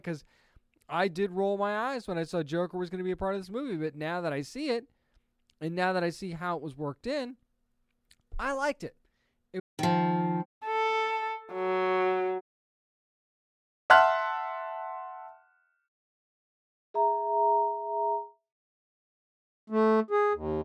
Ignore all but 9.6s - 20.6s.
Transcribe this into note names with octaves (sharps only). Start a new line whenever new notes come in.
D#3 F3
A4
F#3
E5 F#5 A5 C6 F6 F#6
G#4 E5 A#5
A3
G#4
D#2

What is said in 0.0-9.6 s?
because I did roll my eyes when I saw Joker was going to be a part of this movie. But now that I see it, and now that I see how it was worked in, I liked it. It